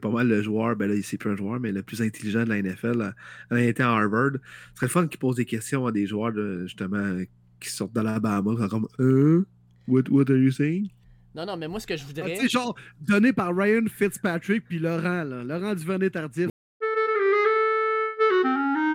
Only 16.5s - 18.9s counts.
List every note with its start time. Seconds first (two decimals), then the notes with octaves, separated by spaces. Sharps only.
16.82 A4
16.96 A4
17.08 A4
17.15 G#4
17.19 G4
17.32 G#4
17.45 A4
18.19 A4
18.31 F#4
18.44 C4
18.56 C#4
18.75 D#4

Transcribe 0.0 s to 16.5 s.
pas mal le joueur, ben là, c'est plus un joueur, mais le plus intelligent de la NFL. là. Il a été à Harvard. Ce serait le fun qu'il pose des questions à des joueurs, de, justement, qui sortent de l'Alabama, comme Euh? What, what are you saying? Non, non, mais moi, ce que je Ah, voudrais. tu sais, genre, donné par Ryan Fitzpatrick puis Laurent, là. Laurent Duvernay-Tardif,